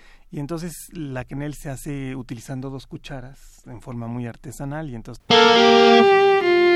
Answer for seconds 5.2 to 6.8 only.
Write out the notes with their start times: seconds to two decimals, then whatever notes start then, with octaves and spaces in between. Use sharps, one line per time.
5.31 A#3 A4
5.59 G4
6.44 F4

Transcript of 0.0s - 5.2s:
Y entonces la quenel se hace utilizando dos cucharas en forma muy artesanal y entonces